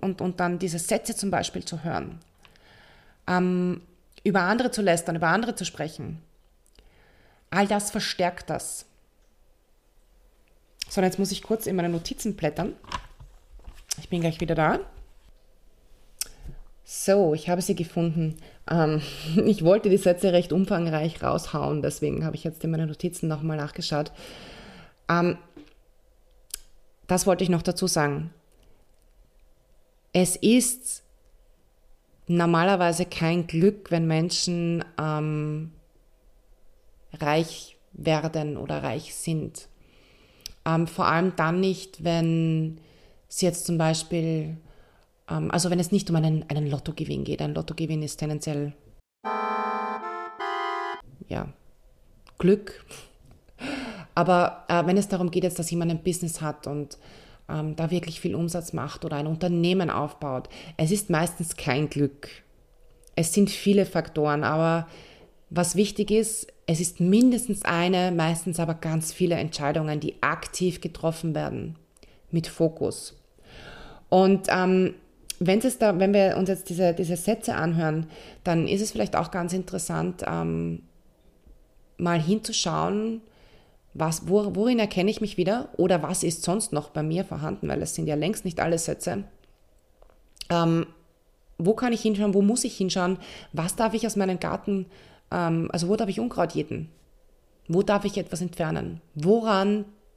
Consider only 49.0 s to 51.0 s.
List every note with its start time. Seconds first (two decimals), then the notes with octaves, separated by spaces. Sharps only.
49.25 G#3 A3 B3 G5
50.02 F4 A4
50.39 F4 G4 G#4 B5 C6 F#6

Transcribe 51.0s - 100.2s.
ja, Glück. Aber äh, wenn es darum geht, jetzt, dass jemand ein Business hat und ähm, da wirklich viel Umsatz macht oder ein Unternehmen aufbaut. Es ist meistens kein Glück. Es sind viele Faktoren, aber was wichtig ist, es ist mindestens eine, meistens aber ganz viele Entscheidungen, die aktiv getroffen werden, mit Fokus. Und ähm, da, wenn wir uns jetzt diese, diese Sätze anhören, dann ist es vielleicht auch ganz interessant, ähm, mal hinzuschauen, was, worin erkenne ich mich wieder? Oder was ist sonst noch bei mir vorhanden, weil es sind ja längst nicht alle Sätze. Ähm, wo kann ich hinschauen, wo muss ich hinschauen, was darf ich aus meinem Garten, ähm, also wo darf ich Unkraut jäten, wo darf ich etwas entfernen, woran